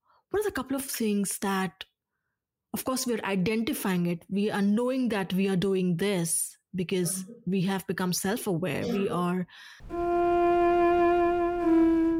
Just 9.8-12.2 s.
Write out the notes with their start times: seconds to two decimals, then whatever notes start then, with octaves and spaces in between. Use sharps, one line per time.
9.95 F4
11.64 E4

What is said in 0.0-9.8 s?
what are the couple of things that of course we're identifying it we are knowing that we are doing this because we have become self-aware we are